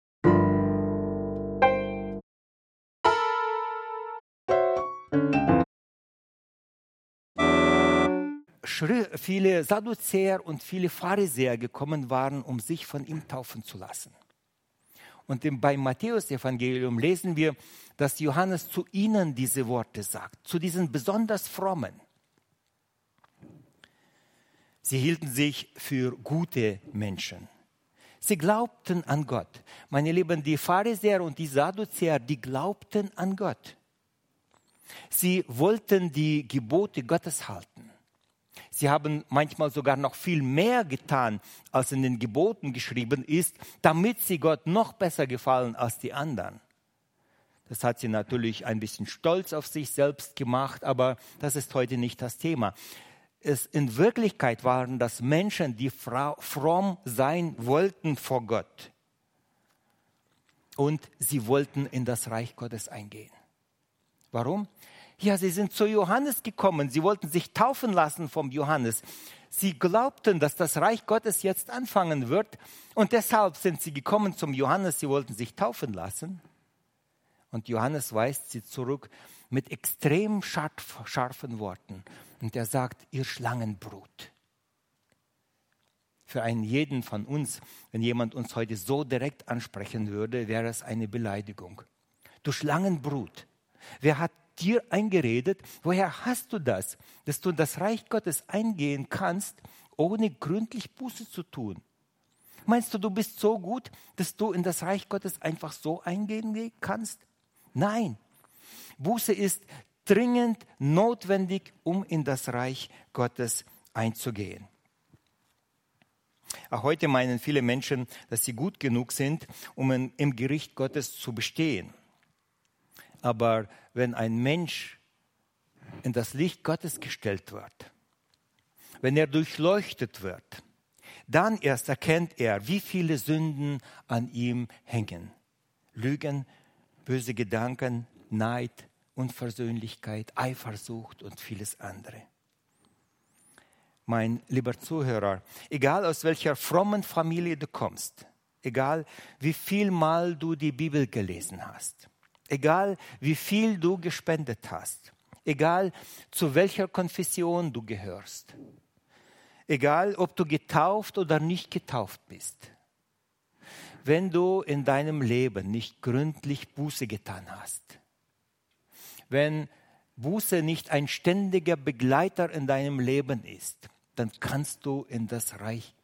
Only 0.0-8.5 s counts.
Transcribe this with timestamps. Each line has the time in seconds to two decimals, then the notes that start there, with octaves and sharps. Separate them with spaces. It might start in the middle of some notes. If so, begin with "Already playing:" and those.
0.24 G1 D3 F3 G3 A#4 E5 B5
1.62 C5 G5
3.04 A4 A#4 B5
4.48 F#4 C5 C#5 E5
4.77 C#6
5.12 D3 C#4
5.33 C#2 G5 E7
5.47 F2 E3 F3 C4 F5
7.39 E2 F#3 D4 E5 D6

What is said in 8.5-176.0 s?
viele Sadduzäer und viele Pharisäer gekommen waren, um sich von ihm taufen zu lassen. Und im, beim Matthäus-Evangelium lesen wir, dass Johannes zu ihnen diese Worte sagt, zu diesen besonders frommen. Sie hielten sich für gute Menschen. Sie glaubten an Gott. Meine Lieben, die Pharisäer und die Sadduzäer, die glaubten an Gott. Sie wollten die Gebote Gottes halten. Sie haben manchmal sogar noch viel mehr getan, als in den Geboten geschrieben ist, damit sie Gott noch besser gefallen als die anderen. Das hat sie natürlich ein bisschen stolz auf sich selbst gemacht, aber das ist heute nicht das Thema. Es in Wirklichkeit waren das Menschen, die fromm sein wollten vor Gott. Und sie wollten in das Reich Gottes eingehen. Warum? Ja, sie sind zu Johannes gekommen. Sie wollten sich taufen lassen vom Johannes. Sie glaubten, dass das Reich Gottes jetzt anfangen wird. Und deshalb sind sie gekommen zum Johannes. Sie wollten sich taufen lassen. Und Johannes weist sie zurück mit extrem scharf, scharfen Worten. Und er sagt, ihr Schlangenbrut. Für einen jeden von uns, wenn jemand uns heute so direkt ansprechen würde, wäre es eine Beleidigung. Du Schlangenbrut. Wer hat dir eingeredet? Woher hast du das, dass du in das Reich Gottes eingehen kannst, ohne gründlich Buße zu tun? Meinst du, du bist so gut, dass du in das Reich Gottes einfach so eingehen kannst? Nein. Buße ist dringend notwendig, um in das Reich Gottes einzugehen. Auch heute meinen viele Menschen, dass sie gut genug sind, um im Gericht Gottes zu bestehen. Aber wenn ein Mensch in das Licht Gottes gestellt wird, wenn er durchleuchtet wird, dann erst erkennt er, wie viele Sünden an ihm hängen. Lügen, böse Gedanken, Neid, Unversöhnlichkeit, Eifersucht und vieles andere. Mein lieber Zuhörer, egal aus welcher frommen Familie du kommst, egal wie viel Mal du die Bibel gelesen hast, Egal wie viel du gespendet hast, egal zu welcher Konfession du gehörst, egal ob du getauft oder nicht getauft bist, wenn du in deinem Leben nicht gründlich Buße getan hast, wenn Buße nicht ein ständiger Begleiter in deinem Leben ist, dann kannst du in das Reich